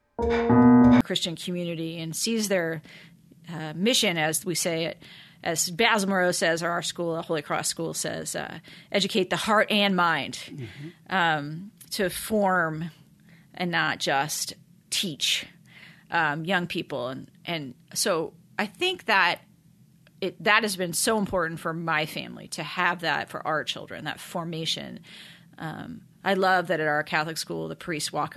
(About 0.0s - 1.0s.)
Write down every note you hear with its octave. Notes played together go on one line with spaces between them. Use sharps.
A#3
B2
A#2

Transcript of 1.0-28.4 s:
Christian community and sees their uh, mission, as we say it, as Basil Moreau says, or our school, Holy Cross School says, uh, educate the heart and mind mm-hmm. um, to form and not just teach um, young people. And, and so I think that it, that has been so important for my family to have that for our children, that formation. Um, I love that at our Catholic school, the priests walk